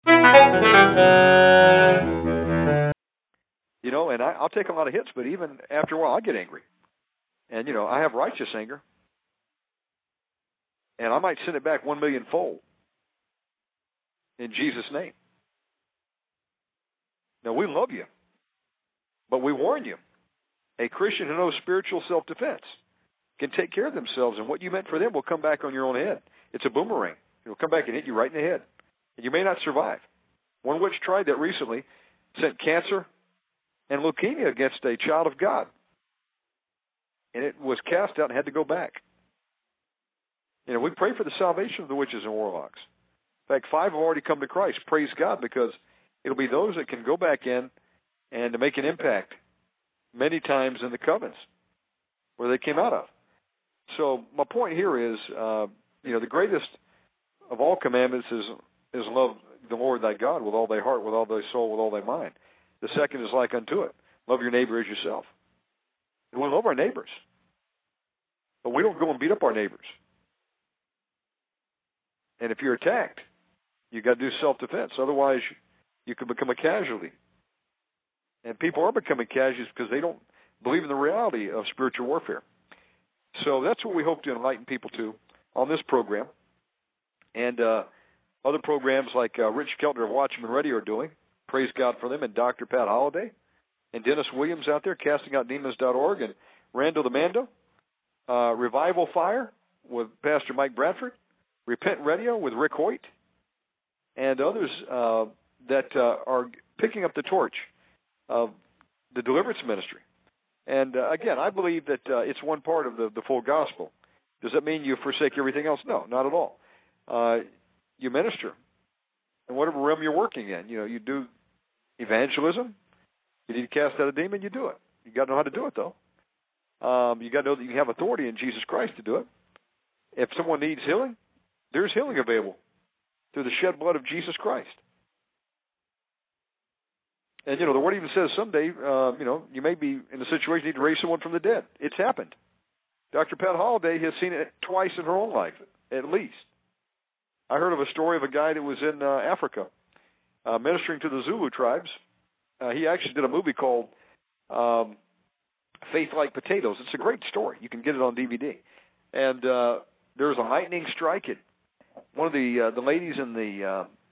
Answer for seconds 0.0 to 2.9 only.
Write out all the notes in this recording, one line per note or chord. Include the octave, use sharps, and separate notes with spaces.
B2 E4
B3
E2 C#4
E2 F#3
A3
B2 G3
C#3 F#3
F#2
F#2
E3
C#3
E2
E2
E2
D3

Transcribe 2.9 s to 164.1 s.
You know, and I, I'll take a lot of hits, but even after a while, I get angry. And you know, I have righteous anger, and I might send it back one million fold in Jesus' name. Now we love you, but we warn you: a Christian who knows spiritual self-defense can take care of themselves, and what you meant for them will come back on your own head. It's a boomerang. It'll come back and hit you right in the head, and you may not survive. One witch tried that recently, sent cancer and leukemia against a child of God. And it was cast out and had to go back. You know, we pray for the salvation of the witches and warlocks. In fact, five have already come to Christ. Praise God, because it'll be those that can go back in and to make an impact many times in the covens where they came out of. So my point here is, uh, you know, the greatest of all commandments is is love the Lord thy God with all thy heart, with all thy soul, with all thy mind. The second is like unto it. Love your neighbor as yourself. And we love our neighbors. But we don't go and beat up our neighbors. And if you're attacked, you've got to do self defense. Otherwise, you can become a casualty. And people are becoming casualties because they don't believe in the reality of spiritual warfare. So that's what we hope to enlighten people to on this program. And uh, other programs like uh, Rich Keltner of Watchman Radio are doing. Praise God for them, and Dr. Pat Holliday, and Dennis Williams out there, castingoutdemons.org, and Randall the Mando, uh, Revival Fire with Pastor Mike Bradford, Repent Radio with Rick Hoyt, and others uh, that uh, are picking up the torch of the deliverance ministry. And uh, again, I believe that uh, it's one part of the, the full gospel. Does that mean you forsake everything else? No, not at all. Uh, you minister in whatever realm you're working in. You know, you do evangelism. You need to cast out a demon. You do it. You got to know how to do it, though. Um, you got to know that you have authority in Jesus Christ to do it. If someone needs healing, there's healing available through the shed blood of Jesus Christ. And you know, the word even says someday, uh, you know, you may be in a situation you need to raise someone from the dead. It's happened. Dr. Pat Holliday has seen it twice in her own life, at least. I heard of a story of a guy that was in uh, Africa uh, ministering to the Zulu tribes. Uh, he actually did a movie called um, Faith Like Potatoes. It's a great story. You can get it on DVD. And uh, there was a lightning strike. It, one of the uh, the ladies in the uh,